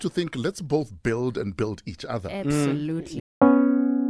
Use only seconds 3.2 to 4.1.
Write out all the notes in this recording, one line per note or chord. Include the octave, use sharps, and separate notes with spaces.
B3 C#4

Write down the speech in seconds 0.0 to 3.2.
to think let's both build and build each other. Mm. Absolutely.